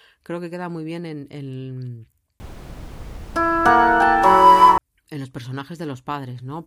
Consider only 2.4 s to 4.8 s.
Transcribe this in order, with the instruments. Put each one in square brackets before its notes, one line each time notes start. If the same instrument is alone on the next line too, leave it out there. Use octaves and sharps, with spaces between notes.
[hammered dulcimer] E4
A#3 A4 F#5
G5 A5
[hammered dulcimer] F#3 [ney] B5